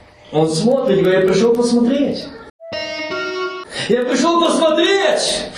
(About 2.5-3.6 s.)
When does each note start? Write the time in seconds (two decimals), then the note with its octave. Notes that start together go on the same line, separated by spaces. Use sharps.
2.61 E5
2.73 D#4 D#5
3.11 F#4 F6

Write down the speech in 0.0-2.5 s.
Он смотрит говорит, я пришел посмотреть.